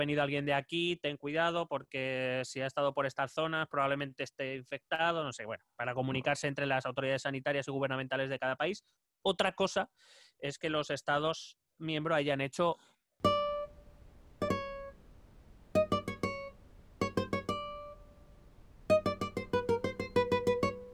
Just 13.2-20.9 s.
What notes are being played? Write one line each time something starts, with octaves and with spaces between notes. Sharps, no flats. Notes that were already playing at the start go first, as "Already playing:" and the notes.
D5
D5
C#5
D#5
D5
C#5
C#5
C#5
C5
C#5
D5
D#5
D5
D5
C5
B4
A#4
C5
C5
B4
B4
B4
C#5